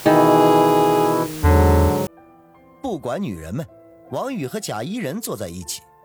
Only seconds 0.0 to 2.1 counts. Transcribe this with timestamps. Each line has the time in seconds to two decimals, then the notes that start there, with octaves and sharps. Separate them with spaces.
0.06 B2 D#3 E3 E4 G#4
1.43 E2 G#2 D3 F#3